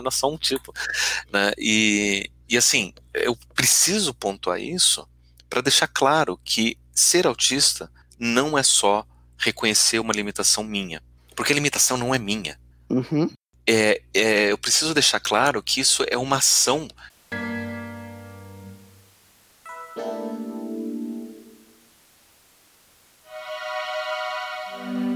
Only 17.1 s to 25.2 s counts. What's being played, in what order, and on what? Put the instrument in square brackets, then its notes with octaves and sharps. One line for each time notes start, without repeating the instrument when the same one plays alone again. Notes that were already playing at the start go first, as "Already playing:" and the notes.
[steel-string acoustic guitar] G2 [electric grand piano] A#3 G#6 B6
[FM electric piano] B4 E5
A3 A#3 D4 E4 G4 A4
[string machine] D#5 F#5 B5 C#6 F6
G3 B3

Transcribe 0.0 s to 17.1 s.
Não é só um tipo. Né? E, e assim, eu preciso pontuar isso para deixar claro que ser autista não é só reconhecer uma limitação minha, porque a limitação não é minha. Uhum. É, é, eu preciso deixar claro que isso é uma ação